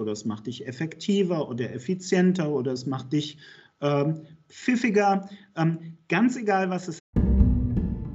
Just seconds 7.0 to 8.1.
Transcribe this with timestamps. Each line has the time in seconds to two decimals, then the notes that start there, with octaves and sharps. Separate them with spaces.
7.16 C2
7.40 B2
7.77 D3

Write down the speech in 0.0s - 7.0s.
oder es macht dich effektiver oder effizienter oder es macht dich ähm, pfiffiger. Ähm, ganz egal, was es